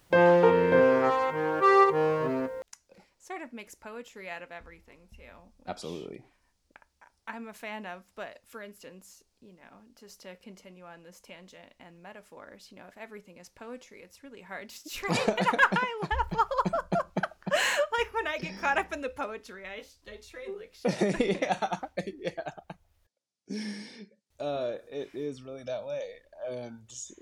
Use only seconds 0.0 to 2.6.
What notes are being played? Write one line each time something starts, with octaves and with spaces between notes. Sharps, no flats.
F3 C5
F2 A#4
C3 C5
C4
D#3
G4
D#3
C3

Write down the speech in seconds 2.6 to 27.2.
sort of makes poetry out of everything too. Absolutely. I'm a fan of, but for instance, you know, just to continue on this tangent and metaphors, you know, if everything is poetry, it's really hard to train at a high level. like when I get caught up in the poetry, I, I train like shit. yeah, yeah uh, it is really that way, and